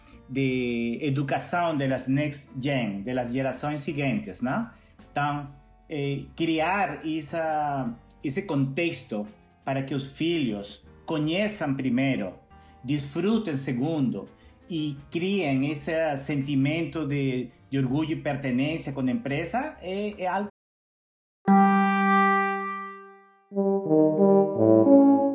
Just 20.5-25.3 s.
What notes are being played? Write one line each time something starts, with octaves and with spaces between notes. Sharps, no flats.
G3 G4
G3
D#3
G3
A2
C#4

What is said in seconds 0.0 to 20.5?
de educação das next gen, das gerações seguintes, não? Então, eh, criar essa, esse contexto para que os filhos conheçam primeiro, desfrutem segundo e criem esse sentimento de, de orgulho e pertenência com a empresa, é, é algo